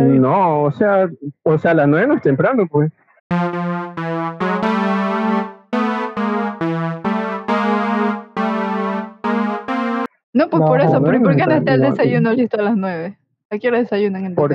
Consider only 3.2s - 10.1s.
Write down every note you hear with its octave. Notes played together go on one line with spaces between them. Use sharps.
F3
F3
E3
F#3 G#3
G3 A3
A3 B3
G#3 A#3
E3
G3 A3
G#3 A#3
G3 A3
G#3 A#3
A#3 C4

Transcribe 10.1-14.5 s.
No, pues No, por eso, no, pero ¿y no por qué no está el desayuno listo a las nueve? ¿A qué hora desayunan en tu casa?